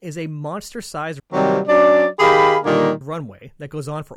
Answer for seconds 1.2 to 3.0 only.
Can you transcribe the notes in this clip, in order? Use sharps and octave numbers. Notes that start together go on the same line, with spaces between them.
C3 D#3 F#3 G3 A#3 C4
F#3 C#4 D4 D5
D#3 G4 G#4 F5 B5
A#2 D3 D#3 G3 A#3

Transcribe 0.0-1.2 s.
is a monster-sized